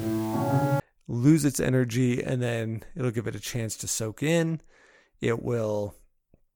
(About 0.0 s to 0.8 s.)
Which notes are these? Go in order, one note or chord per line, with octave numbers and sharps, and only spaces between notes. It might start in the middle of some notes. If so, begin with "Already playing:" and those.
Already playing: A2
B2 C#4
C#3
D3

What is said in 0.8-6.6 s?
lose its energy, and then it'll give it a chance to soak in. It will